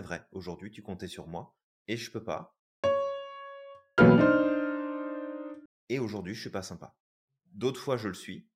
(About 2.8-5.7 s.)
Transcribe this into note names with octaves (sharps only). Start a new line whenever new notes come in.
C#5
A1 B2 F#3 A#3 B4 F6
D4 D#4 C5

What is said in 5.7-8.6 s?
et aujourd'hui, je suis pas sympa. D'autres fois, je le suis,